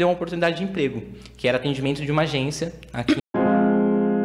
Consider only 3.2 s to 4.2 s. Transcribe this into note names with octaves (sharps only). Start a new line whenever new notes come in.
F3 G#3 C4 F4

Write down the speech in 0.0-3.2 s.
deu uma oportunidade de emprego, que era atendimento de uma agência, aqui